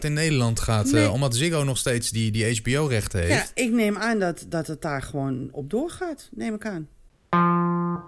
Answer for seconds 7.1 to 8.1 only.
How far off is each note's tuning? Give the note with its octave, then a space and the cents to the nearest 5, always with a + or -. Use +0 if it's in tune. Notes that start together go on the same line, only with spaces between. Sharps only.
F3 -15